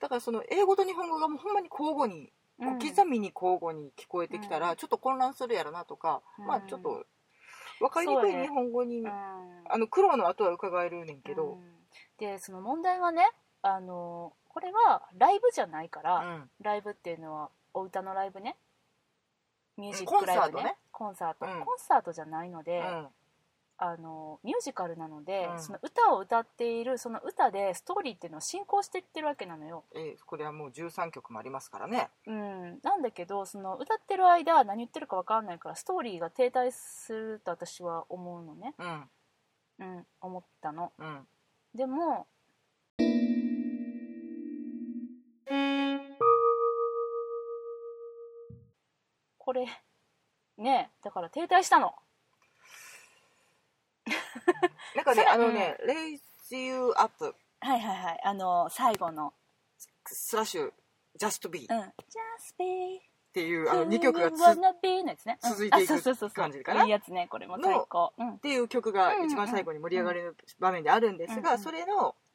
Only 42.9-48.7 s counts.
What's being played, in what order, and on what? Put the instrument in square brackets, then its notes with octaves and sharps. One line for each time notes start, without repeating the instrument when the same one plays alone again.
[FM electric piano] A#3 B3 D4 E4
[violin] C#4
[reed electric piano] A#4 D6 D#6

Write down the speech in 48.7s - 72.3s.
これねだから停滞したの。なんかね あのね「Raise You Up はいはいはい。あの最後のスラッシュ Just Be」うん。っ「Just be ていうあの2曲がつ 続いていく感じかな。いいやつねこれも。最高。うん。っていう曲が一番最後に盛り上がる場面であるんですが、それの、